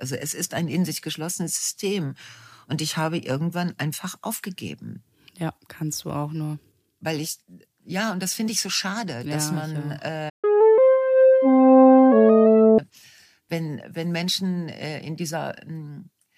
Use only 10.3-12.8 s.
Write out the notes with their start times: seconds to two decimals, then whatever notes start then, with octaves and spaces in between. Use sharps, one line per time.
10.44 G#4
10.60 A4
10.78 C5
11.45 C4
12.12 A3 C#5
12.29 D#5
12.46 E5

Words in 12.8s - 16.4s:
äh, wenn, wenn Menschen äh, in dieser, in